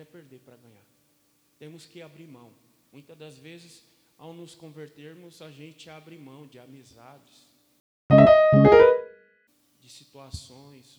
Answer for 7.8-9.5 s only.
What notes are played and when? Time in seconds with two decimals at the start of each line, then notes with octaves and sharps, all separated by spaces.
8.10 C#3 G#3 C#4 D#5
8.18 E5
8.27 D#5
8.53 C#3 G#3 C#4
8.65 G#4
8.72 A#4
8.80 B4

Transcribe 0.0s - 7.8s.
é perder para ganhar temos que abrir mão. Muitas das vezes, ao nos convertermos, a gente abre mão de amizades,